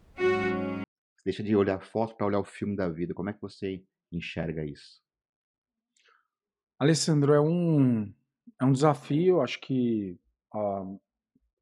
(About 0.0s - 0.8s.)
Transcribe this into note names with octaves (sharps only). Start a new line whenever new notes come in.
G#2 F#3 C#4 F#4